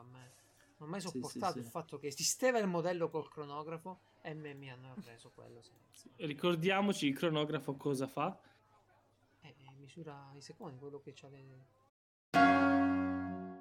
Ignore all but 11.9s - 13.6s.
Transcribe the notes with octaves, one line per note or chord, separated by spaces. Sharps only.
F#2 C#4 F5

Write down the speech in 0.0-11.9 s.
me. Non ho mai Sì, sì, sopportato sì. il fatto che esisteva il modello col cronografo e me mi hanno preso quello senza. Ricordiamoci il cronografo cosa fa. E e misura i secondi, quello che ha le,